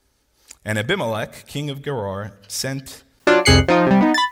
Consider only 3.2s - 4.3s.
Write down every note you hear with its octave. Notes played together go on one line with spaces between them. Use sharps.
F#3 D4 F4
C2 F2 G#4 F#6 C7 C#7
F3 D#4 F4
C3 G3
B3 D#4
B5 A6